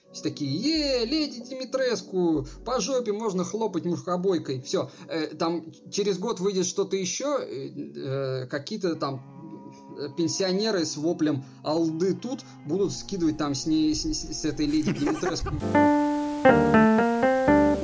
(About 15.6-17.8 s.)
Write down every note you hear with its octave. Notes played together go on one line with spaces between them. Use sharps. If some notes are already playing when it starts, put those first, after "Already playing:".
Already playing: G2 F3 A3
D4
C4
D#2 D3 G3 A#3
A3
A#3
C4
D2 D3 G3 D4